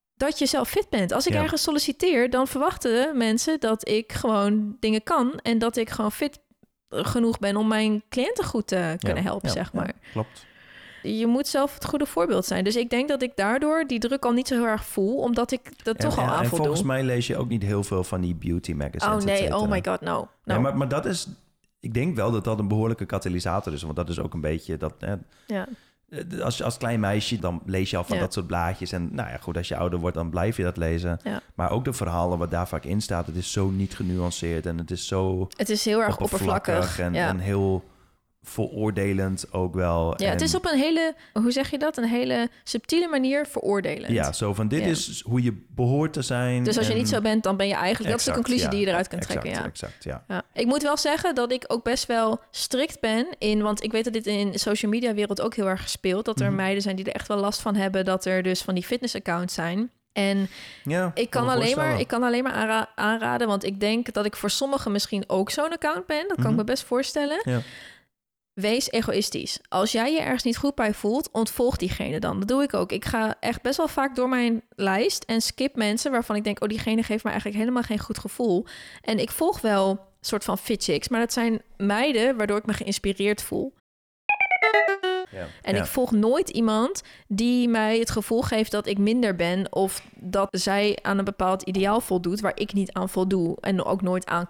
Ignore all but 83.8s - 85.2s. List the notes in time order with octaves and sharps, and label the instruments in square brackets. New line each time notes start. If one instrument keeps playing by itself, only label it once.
[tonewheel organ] G#5
G5
F#5
[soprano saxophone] A4 [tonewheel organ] F5
[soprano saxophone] G#4 [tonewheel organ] E5
[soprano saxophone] G4
F#4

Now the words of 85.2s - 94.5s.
Ja. En Ja. ik volg nooit iemand die mij het gevoel geeft dat ik minder ben of dat zij aan een bepaald ideaal voldoet waar ik niet aan voldoe en ook nooit aan